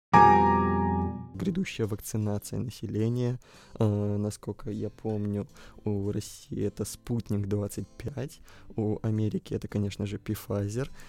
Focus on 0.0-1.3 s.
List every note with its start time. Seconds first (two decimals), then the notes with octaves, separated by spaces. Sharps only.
0.13 F2 B2 G3 G#5 A#5 D6